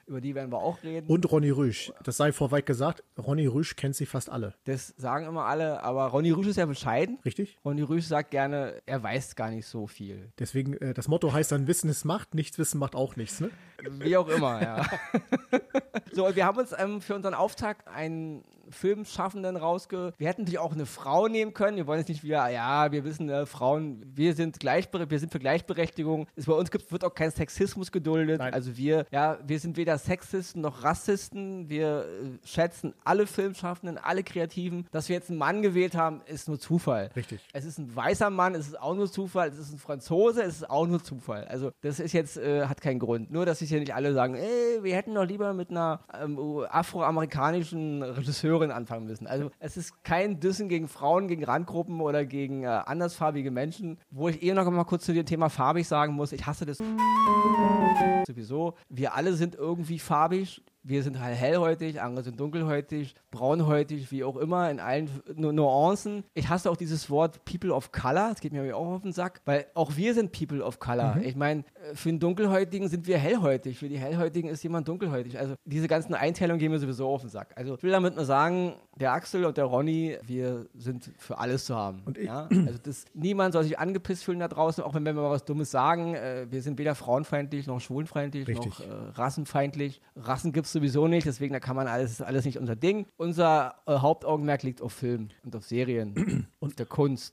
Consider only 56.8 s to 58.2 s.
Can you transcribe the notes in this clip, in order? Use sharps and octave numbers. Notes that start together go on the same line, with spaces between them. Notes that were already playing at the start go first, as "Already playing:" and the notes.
Already playing: A3
B5
C#6
G#3 C6
A3
G#3 A#5
G3
F#3 A5
G#5
F#3 G5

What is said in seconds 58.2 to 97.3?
sowieso. Wir alle sind irgendwie farbig. Wir sind halt hellhäutig, andere sind dunkelhäutig, braunhäutig, wie auch immer, in allen Nu- Nuancen. Ich hasse auch dieses Wort People of Color, das geht mir auch auf den Sack, weil auch wir sind People of Color. Ich meine, für den Dunkelhäutigen sind wir hellhäutig, für die Hellhäutigen ist jemand dunkelhäutig. Also diese ganzen Einteilungen gehen mir sowieso auf den Sack. Also ich will damit nur sagen, der Axel und der Ronny, wir sind für alles zu haben. Und ich- ja? Also das, niemand soll sich angepisst fühlen da draußen, auch wenn wir mal was Dummes sagen. Äh, wir sind weder frauenfeindlich noch schwulenfeindlich Richtig. noch äh, rassenfeindlich. Rassen gibt's sowieso nicht, deswegen da kann man alles, alles nicht unser Ding. Unser äh, Hauptaugenmerk liegt auf Film und auf Serien und der Kunst.